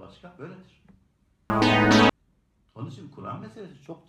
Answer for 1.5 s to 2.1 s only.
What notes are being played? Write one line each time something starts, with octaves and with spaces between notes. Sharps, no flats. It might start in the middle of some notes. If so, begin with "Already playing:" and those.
Already playing: A2 G#3
B3 D#4
A3 C#4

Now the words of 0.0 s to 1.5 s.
başka böyledir.